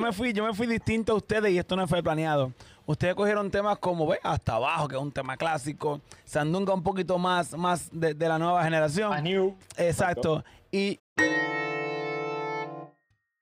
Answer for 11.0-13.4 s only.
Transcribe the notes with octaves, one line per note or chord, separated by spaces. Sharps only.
D3 E3 D#4 F4 A4 B4 C#5 A#6